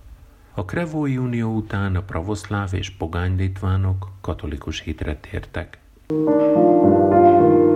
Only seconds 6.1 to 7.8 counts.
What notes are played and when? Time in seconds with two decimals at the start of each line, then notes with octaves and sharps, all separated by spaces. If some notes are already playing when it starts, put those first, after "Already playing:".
Already playing: D#3
6.27 D4
6.55 F3
6.83 G2
7.11 F4
7.40 D#3